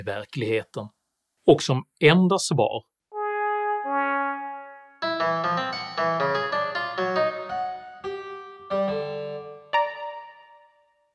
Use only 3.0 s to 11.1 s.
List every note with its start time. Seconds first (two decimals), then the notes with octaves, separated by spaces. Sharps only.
3.14 G#4
3.85 C#4
5.02 E4
5.20 E3
5.44 F3
5.57 C4
5.73 F#5
5.98 E3
6.20 C#3
6.35 G#4
6.52 D4
6.75 F4
6.98 F#3
7.16 D#4
7.49 F#5
8.04 G4
8.71 G3
8.88 D3
9.73 D5 A#5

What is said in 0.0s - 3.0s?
verkligheten, och som enda svar